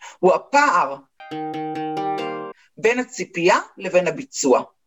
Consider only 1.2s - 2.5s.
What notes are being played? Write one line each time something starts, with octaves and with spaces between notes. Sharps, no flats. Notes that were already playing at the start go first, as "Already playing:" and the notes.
Already playing: D#5 F5 G5
D#3
D#3
D#3
G3
A#3 C5 F5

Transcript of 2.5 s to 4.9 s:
בין הציפייה לבין הביצוע.